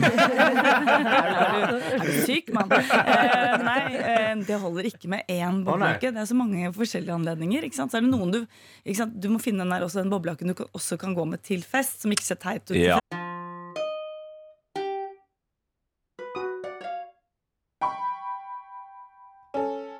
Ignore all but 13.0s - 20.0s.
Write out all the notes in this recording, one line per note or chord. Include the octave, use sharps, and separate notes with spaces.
F3
D#5
G4
B4
F#4 D#6
D5 F#5
C#5 F5
G5 B5 C#6
C#4 A4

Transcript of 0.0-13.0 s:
er, du, er du syk, mann? Eh, nei, eh, det holder ikke med én boblejakke. Det er så mange forskjellige anledninger. Ikke sant? Så er det noen du, ikke sant? du må finne den der også, den boblejakken du kan, også kan gå med til fest, som ikke ser teit ut til Ja.